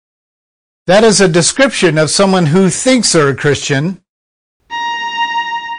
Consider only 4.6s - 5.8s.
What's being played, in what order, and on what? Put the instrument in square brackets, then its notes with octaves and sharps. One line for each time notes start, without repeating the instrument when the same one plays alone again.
[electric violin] A#5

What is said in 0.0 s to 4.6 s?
That is a description of someone who thinks they're a Christian.